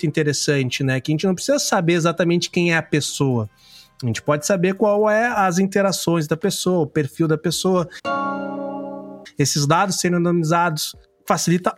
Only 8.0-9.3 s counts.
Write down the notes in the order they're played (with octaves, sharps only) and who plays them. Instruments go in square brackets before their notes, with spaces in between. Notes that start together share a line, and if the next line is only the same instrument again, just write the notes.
[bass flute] C#3 [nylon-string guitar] G3 C#4 D#4 [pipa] C#5 F5